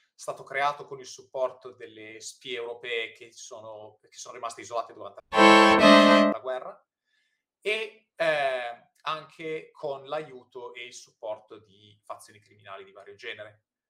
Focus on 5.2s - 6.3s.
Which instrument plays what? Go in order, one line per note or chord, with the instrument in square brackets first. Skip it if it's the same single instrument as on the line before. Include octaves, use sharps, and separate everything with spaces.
[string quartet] G#3 E4 A4 C5 C#5 G5
G#3 A3 D4 C5 D#5 E5